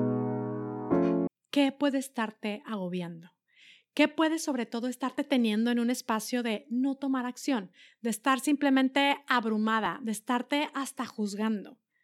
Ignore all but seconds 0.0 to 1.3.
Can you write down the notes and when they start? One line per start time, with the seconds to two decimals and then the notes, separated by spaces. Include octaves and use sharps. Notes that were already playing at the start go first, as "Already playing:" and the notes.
Already playing: B2 G#3 B3 D#4
0.91 F3 A3 C#4 F4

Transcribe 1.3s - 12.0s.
¿qué puede estarte agobiando? ¿Qué puede sobre todo estarte teniendo en un espacio de no tomar acción, de estar simplemente abrumada, de estarte hasta juzgando?